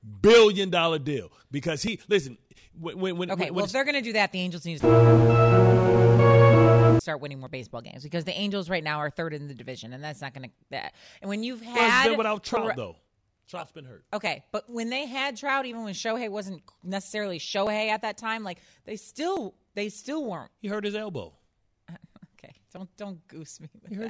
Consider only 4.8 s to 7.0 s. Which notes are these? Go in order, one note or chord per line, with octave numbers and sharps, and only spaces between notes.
A#2 E4
A#2
E5
F#3
A#2
A#2 C#5
A#2 E4